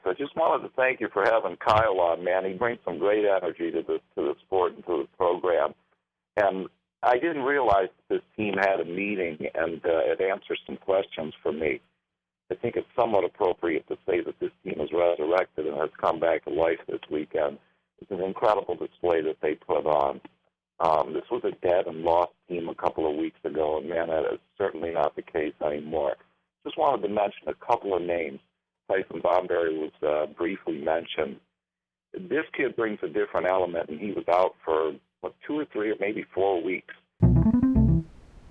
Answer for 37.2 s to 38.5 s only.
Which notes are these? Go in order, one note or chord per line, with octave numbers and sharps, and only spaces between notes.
C2 B2 F3
E3
A3
B3
C4
C2 C3 A3
E3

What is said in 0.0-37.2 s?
I just wanted to thank you for having Kyle on, man. He brings some great energy to the to the sport and to the program. And I didn't realize this team had a meeting and uh, it answers some questions for me. I think it's somewhat appropriate to say that this team is resurrected and has come back to life this weekend. It's an incredible display that they put on. Um, this was a dead and lost team a couple of weeks ago, and man, that is certainly not the case anymore. Just wanted to mention a couple of names. Tyson Bomberry was uh, briefly mentioned. This kid brings a different element, and he was out for what, two or three or maybe four weeks.